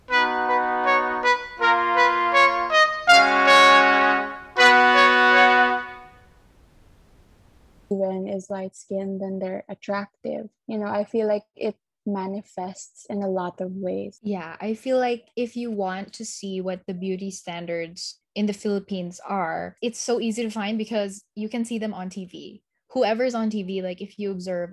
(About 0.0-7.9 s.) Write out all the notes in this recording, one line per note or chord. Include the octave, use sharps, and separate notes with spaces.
B3 D#4 F#4 B4
B4
C#5
B4
A#3 F4 A#4
B4
C#5
D#5
G#3 C#4 F#4 F5
C#5
B3 F#4 B4
C#5
C#5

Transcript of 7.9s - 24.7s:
even is light skinned, then they're attractive. You know, I feel like it manifests in a lot of ways. Yeah, I feel like if you want to see what the beauty standards in the Philippines are, it's so easy to find because you can see them on TV. Whoever's on TV, like if you observe